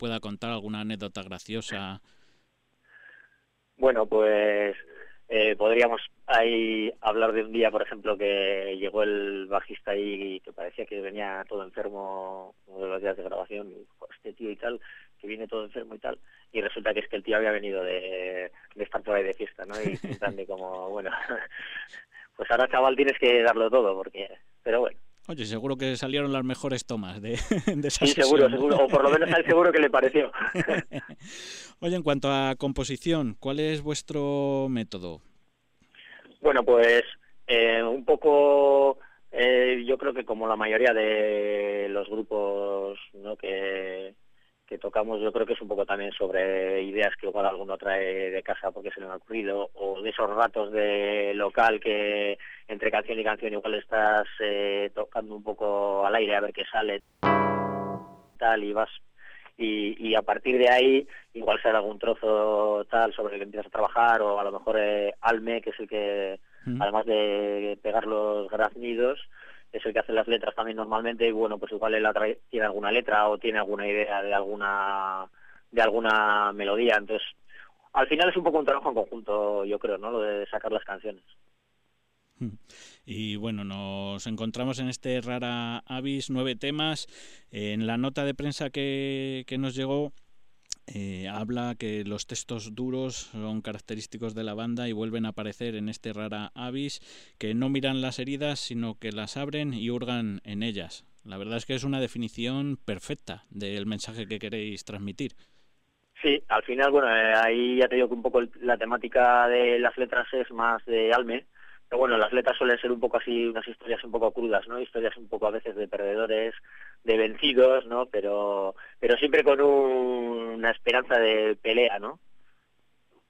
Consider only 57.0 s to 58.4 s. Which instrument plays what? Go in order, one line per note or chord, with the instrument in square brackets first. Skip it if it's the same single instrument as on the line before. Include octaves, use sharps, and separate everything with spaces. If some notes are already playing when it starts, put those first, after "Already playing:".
[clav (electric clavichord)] G2 C#3 E4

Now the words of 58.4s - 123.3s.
tal y vas y, a partir de ahí igual sale algún trozo tal sobre el que empiezas a trabajar o a lo mejor eh, Alme que es el que además de pegar los graznidos es el que hace las letras también normalmente y bueno pues igual él tiene alguna letra o tiene alguna idea de alguna de alguna melodía. Entonces, al final es un poco un trabajo en conjunto, yo creo, ¿no? Lo de sacar las canciones. Y bueno, nos encontramos en este Rara Avis, nueve temas. En la nota de prensa que, que nos llegó, eh, habla que los textos duros son característicos de la banda y vuelven a aparecer en este Rara Avis, que no miran las heridas, sino que las abren y hurgan en ellas. La verdad es que es una definición perfecta del mensaje que queréis transmitir. Sí, al final, bueno, eh, ahí ya te digo que un poco la temática de las letras es más de Alme, pero bueno, las letras suelen ser un poco así, unas historias un poco crudas, ¿no? Historias un poco a veces de perdedores, de vencidos, ¿no? Pero, pero siempre con una esperanza de pelea, ¿no?